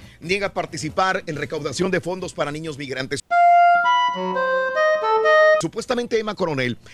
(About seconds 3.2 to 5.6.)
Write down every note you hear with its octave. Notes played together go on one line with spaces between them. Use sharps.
F5
B5
F#3
C5
D#5
A4
D#5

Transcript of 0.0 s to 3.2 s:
Niega participar en recaudación de fondos para niños migrantes.